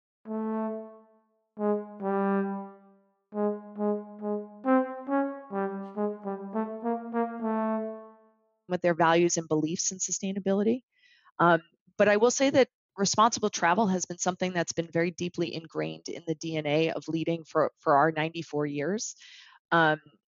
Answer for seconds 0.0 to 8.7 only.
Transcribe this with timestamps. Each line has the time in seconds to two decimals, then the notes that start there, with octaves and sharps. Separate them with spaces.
0.28 A3
1.59 G#3
2.02 G3
3.34 G#3
3.78 G#3
4.21 G#3
4.65 C4
5.09 C#4
5.52 G3
5.96 G#3
6.25 G3
6.54 A3
6.84 A#3
7.13 A#3
7.42 A3